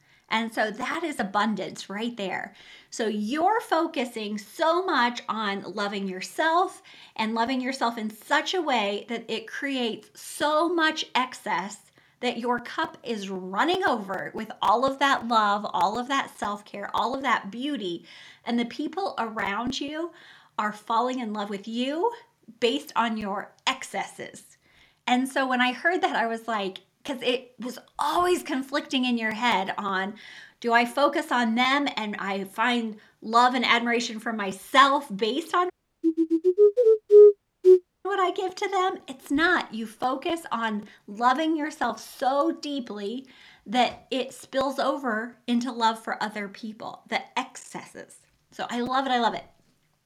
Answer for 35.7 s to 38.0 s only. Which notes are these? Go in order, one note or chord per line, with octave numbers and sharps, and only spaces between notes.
E4
E4
E4
F#4
G#4
B4
A4
G#4
F#4